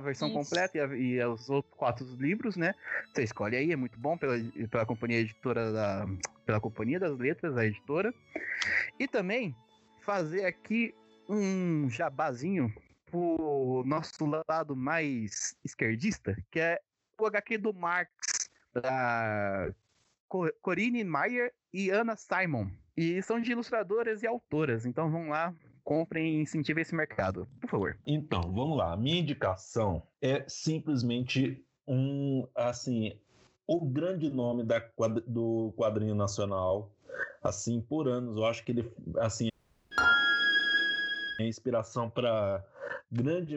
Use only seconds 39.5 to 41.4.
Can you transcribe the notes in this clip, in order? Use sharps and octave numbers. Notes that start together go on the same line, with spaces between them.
F6 G#6